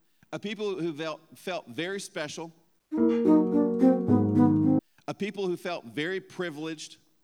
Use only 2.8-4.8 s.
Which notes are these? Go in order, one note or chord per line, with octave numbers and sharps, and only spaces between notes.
D#4
A#3 E4
F#3 D#4
A#3 D4
F#3 C4
G#2 B3
D#3 B3
C4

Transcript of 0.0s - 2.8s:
a people who felt very special,